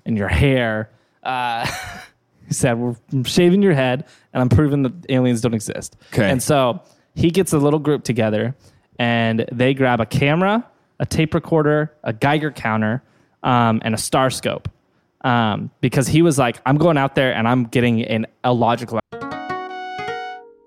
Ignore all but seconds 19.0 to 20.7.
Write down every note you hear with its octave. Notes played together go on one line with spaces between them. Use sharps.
A#3
C#4
D#4 F#5
F#4
F#5
G#4
A#4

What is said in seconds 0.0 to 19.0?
and your hair. Uh, he said, "We're shaving your head, and I'm proving that aliens don't exist." 'Kay. And so he gets a little group together, and they grab a camera, a tape recorder, a Geiger counter, um, and a star scope. Um, because he was like, "I'm going out there and I'm getting an, a logical